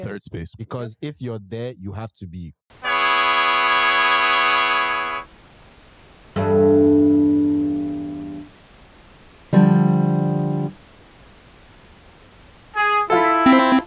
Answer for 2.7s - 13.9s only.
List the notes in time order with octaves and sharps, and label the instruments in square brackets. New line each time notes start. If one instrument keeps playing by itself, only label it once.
[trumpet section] B3 E4 G#4 C#5
[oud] E2 G2 A3
[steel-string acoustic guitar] D3 F3 G3
[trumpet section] G#4
[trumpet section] E4 [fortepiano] F4 A4
[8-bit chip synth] C4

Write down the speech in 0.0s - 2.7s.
Third space. Because if you're there, you have to be,